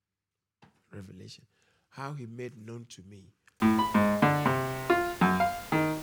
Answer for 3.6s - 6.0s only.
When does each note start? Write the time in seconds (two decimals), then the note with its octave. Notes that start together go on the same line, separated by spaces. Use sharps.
3.62 A2
3.79 B5
3.94 G#2
4.22 D3
4.45 C3
4.90 F4
5.21 F#2
5.40 F5
5.72 D#3